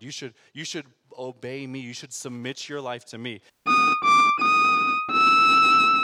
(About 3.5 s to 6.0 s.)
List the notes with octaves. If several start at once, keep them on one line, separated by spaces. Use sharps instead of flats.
D#6
D6
D#6
E6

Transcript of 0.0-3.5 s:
You should, you should obey me. You should submit your life to me.